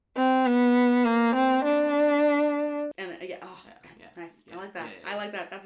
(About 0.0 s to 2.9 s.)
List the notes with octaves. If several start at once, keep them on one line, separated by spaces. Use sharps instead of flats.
C4
B3
A#3
C4
D4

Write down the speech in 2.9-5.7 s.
and uh, yeah oh Yeah, yeah, nice yeah, I like that I like that that's